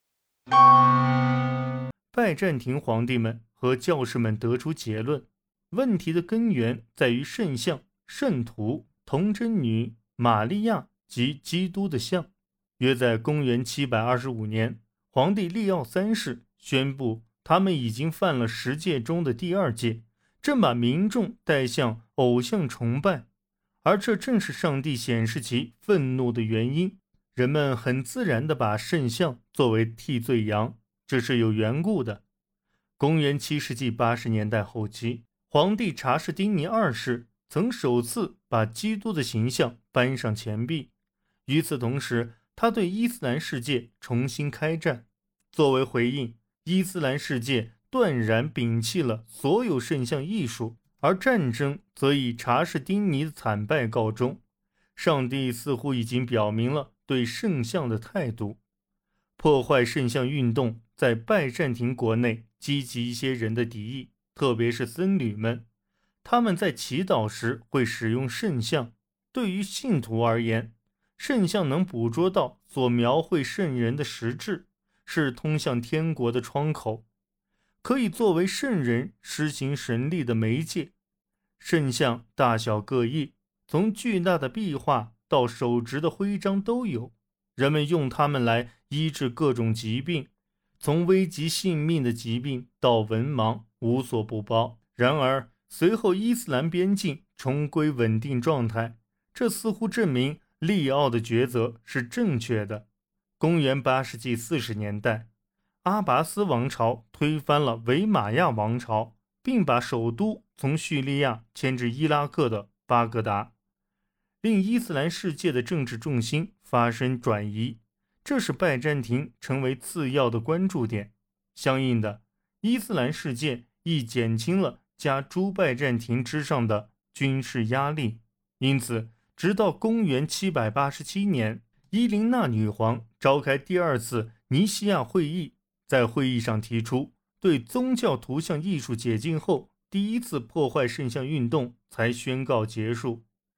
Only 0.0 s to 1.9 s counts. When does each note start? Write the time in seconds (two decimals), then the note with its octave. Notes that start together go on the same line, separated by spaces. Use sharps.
0.51 C3 B3 G5 C#6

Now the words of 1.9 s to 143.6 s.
拜占庭皇帝们和教士们得出结论：问题的根源在于圣像、圣徒、童贞女玛利亚及基督的像。约在公元七百二十五年，皇帝利奥三世宣布，他们已经犯了十戒中的第二戒。正把民众带向偶像崇拜，而这正是上帝显示其愤怒的原因。人们很自然地把圣像作为替罪羊，这是有缘故的。公元七世纪八十年代后期，皇帝查士丁尼二世曾首次把基督的形象搬上钱币。与此同时，他对伊斯兰世界重新开战。作为回应，伊斯兰世界。断然摒弃了所有圣像艺术，而战争则以查士丁尼的惨败告终。上帝似乎已经表明了对圣像的态度。破坏圣像运动在拜占庭国内激起一些人的敌意，特别是僧侣们。他们在祈祷时会使用圣像。对于信徒而言，圣像能捕捉到所描绘圣人的实质，是通向天国的窗口。可以作为圣人施行神力的媒介。圣像大小各异，从巨大的壁画到手执的徽章都有。人们用它们来医治各种疾病，从危及性命的疾病到文盲，无所不包。然而，随后伊斯兰边境重归稳定状态，这似乎证明利奥的抉择是正确的。公元八世纪四十年代。阿拔斯王朝推翻了维玛亚王朝，并把首都从叙利亚迁至伊拉克的巴格达，令伊斯兰世界的政治重心发生转移，这使拜占庭成为次要的关注点。相应的，伊斯兰世界亦减轻了加诸拜占庭之上的军事压力。因此，直到公元787年，伊琳娜女皇召开第二次尼西亚会议。在会议上提出对宗教图像艺术解禁后，第一次破坏圣像运动才宣告结束。